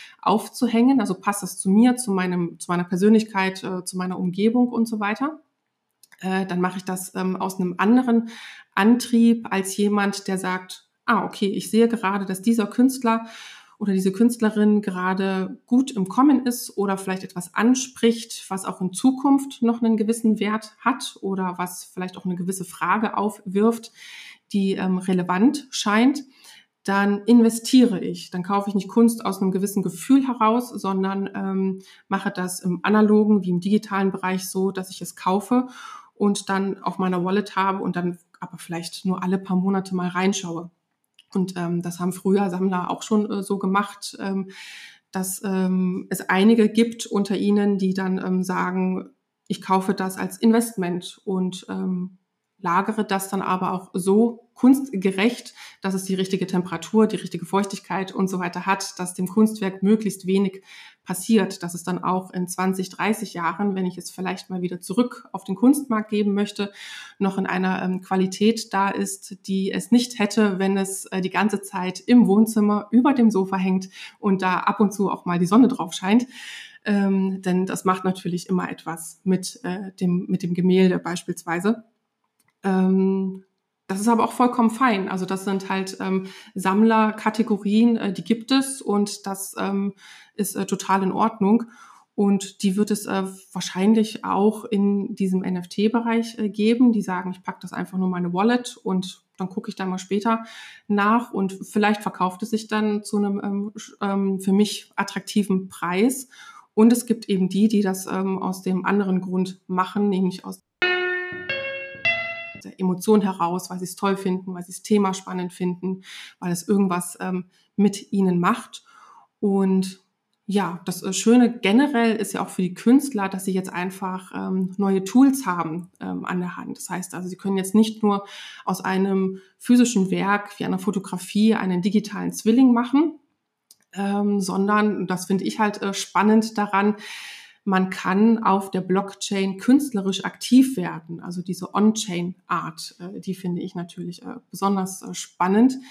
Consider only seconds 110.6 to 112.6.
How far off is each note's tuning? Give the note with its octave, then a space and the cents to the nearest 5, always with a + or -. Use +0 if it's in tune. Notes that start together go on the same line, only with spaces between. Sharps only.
F#4 -45
C#5 -35
E5 +40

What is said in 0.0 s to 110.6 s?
aufzuhängen. Also passt das zu mir, zu meinem, zu meiner Persönlichkeit, äh, zu meiner Umgebung und so weiter. Äh, dann mache ich das ähm, aus einem anderen Antrieb als jemand, der sagt, ah, okay, ich sehe gerade, dass dieser Künstler oder diese Künstlerin gerade gut im Kommen ist oder vielleicht etwas anspricht, was auch in Zukunft noch einen gewissen Wert hat oder was vielleicht auch eine gewisse Frage aufwirft, die ähm, relevant scheint, dann investiere ich. Dann kaufe ich nicht Kunst aus einem gewissen Gefühl heraus, sondern ähm, mache das im analogen wie im digitalen Bereich so, dass ich es kaufe und dann auf meiner Wallet habe und dann aber vielleicht nur alle paar Monate mal reinschaue. Und ähm, das haben früher Sammler auch schon äh, so gemacht, ähm, dass ähm, es einige gibt unter ihnen, die dann ähm, sagen, ich kaufe das als Investment. Und ähm, lagere das dann aber auch so kunstgerecht, dass es die richtige Temperatur, die richtige Feuchtigkeit und so weiter hat, dass dem Kunstwerk möglichst wenig passiert, dass es dann auch in 20, 30 Jahren, wenn ich es vielleicht mal wieder zurück auf den Kunstmarkt geben möchte, noch in einer ähm, Qualität da ist, die es nicht hätte, wenn es äh, die ganze Zeit im Wohnzimmer über dem Sofa hängt und da ab und zu auch mal die Sonne drauf scheint. Ähm, denn das macht natürlich immer etwas mit, äh, dem, mit dem Gemälde beispielsweise. Ähm, das ist aber auch vollkommen fein. Also das sind halt ähm, Sammlerkategorien, äh, die gibt es und das ähm, ist äh, total in Ordnung. Und die wird es äh, wahrscheinlich auch in diesem NFT-Bereich äh, geben, die sagen, ich packe das einfach nur meine Wallet und dann gucke ich da mal später nach und vielleicht verkauft es sich dann zu einem ähm, ähm für mich attraktiven Preis. Und es gibt eben die, die das ähm, aus dem anderen Grund machen, nämlich aus